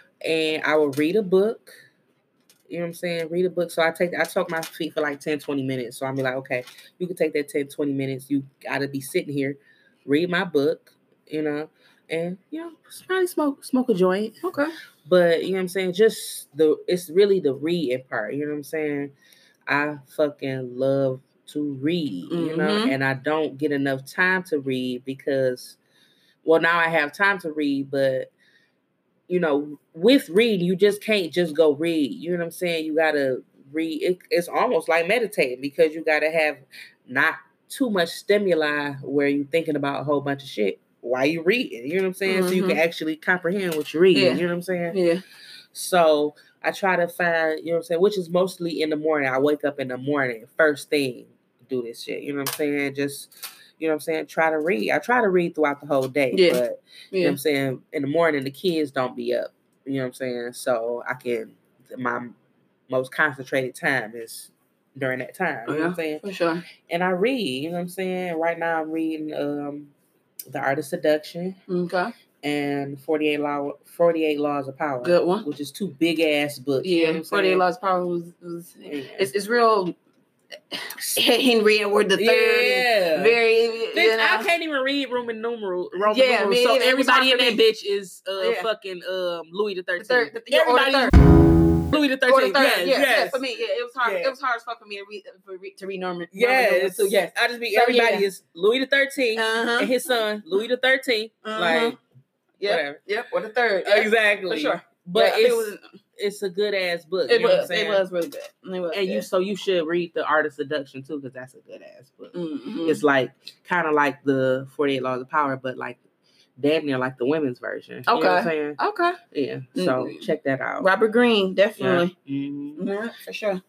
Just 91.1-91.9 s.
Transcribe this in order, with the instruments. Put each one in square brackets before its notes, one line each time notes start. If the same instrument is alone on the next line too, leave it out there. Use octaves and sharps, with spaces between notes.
[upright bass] E2 C#3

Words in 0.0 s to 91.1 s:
and I will read a book. You know what I'm saying? Read a book. So I take I soak my feet for like 10, 20 minutes. So I'm like, okay, you can take that 10, 20 minutes. You gotta be sitting here, read my book, you know, and you know, probably smoke smoke a joint. okay. But you know what I'm saying? Just the it's really the reading part. You know what I'm saying? I fucking love to read, you know, Mhm. and I don't get enough time to read because well now I have time to read, but you know, with reading, you just can't just go read. You know what I'm saying? You gotta read. It, it's almost like meditating because you gotta have not too much stimuli where you're thinking about a whole bunch of shit while you're reading. You know what I'm saying? So you can mm-hmm. actually comprehend what you're reading. Yeah. You know what I'm saying? Yeah. So I try to find, you know what I'm saying, which is mostly in the morning. I wake up in the morning, first thing, do this shit. You know what I'm saying? Just, you know what I'm saying? Try to read. I try to read throughout the whole day. Yeah. But you know what I'm saying? In the morning, the kids don't be up. You know what I'm saying? So I can, my most concentrated time is during that time. You know what I'm saying? For sure. And I read, you know what I'm saying? Right now I'm reading um The Art of Seduction Okay. and 48 Law 48 Laws of Power. Good one. Which is two big ass books. you know Yeah. Forty Eight? Laws of Power was, was Yeah. it's it's real Henry Edward the third. Yeah. Very Bitch, you know. I can't even read Roman numeral. Roman Yeah, numerals, so. Everybody in that bitch is uh Yeah. fucking um Louis the Thirteenth. third, the, yeah, or the Everybody's third.